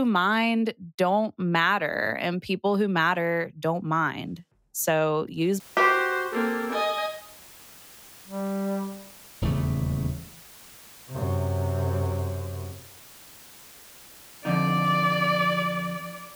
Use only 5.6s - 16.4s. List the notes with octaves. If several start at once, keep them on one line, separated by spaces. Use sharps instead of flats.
F#4 G4 C5
A#3 C4 A4
D#5 G#5
G3
D#1 E2 C#3 A3
F#2 C3
F2 D3 D#4 D5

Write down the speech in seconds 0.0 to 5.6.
mind don't matter, and people who matter don't mind. So use